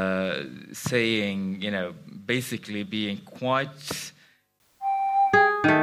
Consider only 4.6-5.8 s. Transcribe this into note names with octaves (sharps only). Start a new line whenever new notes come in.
G5
G#4
D#3 A3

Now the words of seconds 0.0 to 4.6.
saying, you know, basically being quite